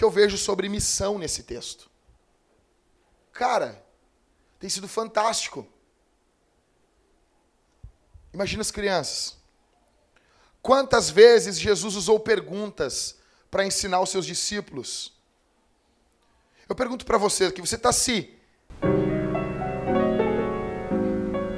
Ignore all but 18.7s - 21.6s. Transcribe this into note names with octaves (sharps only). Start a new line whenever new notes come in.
C2 C3 D#3 F#3 C#5
D#5
E5
F#5
A2 F#3 C4 F#5
C#5
D#5
A4
G#4
A4
G#2 F#3 C4
C#5